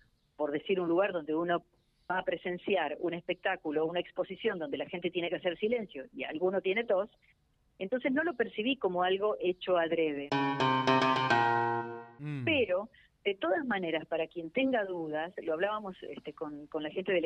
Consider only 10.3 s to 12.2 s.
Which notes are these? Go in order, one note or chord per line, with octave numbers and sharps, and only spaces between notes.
C#3
C3
C3
C3
C3
A#2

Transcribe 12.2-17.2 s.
Mm. Pero, de todas maneras, para quien tenga dudas, lo hablábamos este, con, con, la gente del